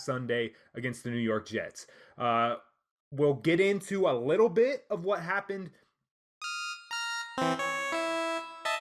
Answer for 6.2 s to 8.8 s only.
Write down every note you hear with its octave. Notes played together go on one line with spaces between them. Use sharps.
D#6 F6
A#5 F6
E3 C4
C#5
E4 E5
D#5 E5 A5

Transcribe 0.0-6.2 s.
Sunday against the New York Jets. Uh, we'll get into a little bit of what happened